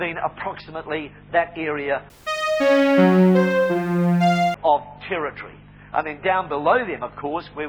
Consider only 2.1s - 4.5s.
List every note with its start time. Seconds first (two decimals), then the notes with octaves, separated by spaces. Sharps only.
2.26 D#5
2.60 C#4
2.97 F#3
3.35 C5
3.69 F3
4.20 F5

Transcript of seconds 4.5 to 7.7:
of territory. And then down below them, of course, where